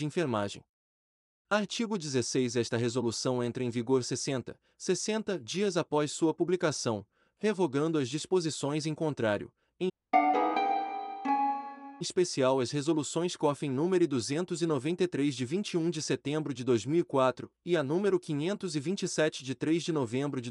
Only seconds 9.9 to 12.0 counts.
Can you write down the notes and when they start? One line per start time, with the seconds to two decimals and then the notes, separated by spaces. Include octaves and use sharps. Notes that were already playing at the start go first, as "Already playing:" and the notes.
10.13 D4 F5 F#5
10.34 D#4 E4 G#4 B4
10.56 G5
11.25 C#4 G#5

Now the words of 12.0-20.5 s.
especial as resoluções COFIN número 293 de 21 de setembro de 2004 e a número 527 de 3 de novembro de